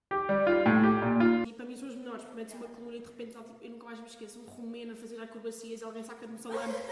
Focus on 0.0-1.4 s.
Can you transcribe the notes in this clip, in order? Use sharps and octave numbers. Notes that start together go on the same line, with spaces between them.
G4
G3
F4
A2
G4
A#2
F4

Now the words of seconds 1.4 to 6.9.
e para mim são os menores, porque metes uma coluna e de repente, tipo, eu nunca mais me esqueço, um romeno a fazer acrobacias e alguém saca-me salame.